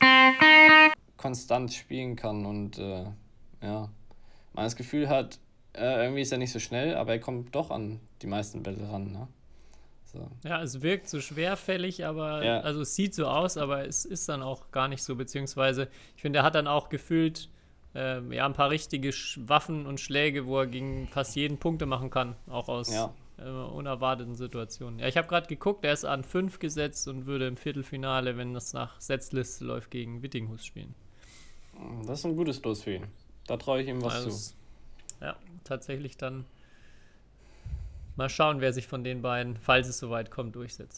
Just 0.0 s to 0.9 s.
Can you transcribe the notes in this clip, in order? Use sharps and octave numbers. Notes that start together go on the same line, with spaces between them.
C4
D#4
D#4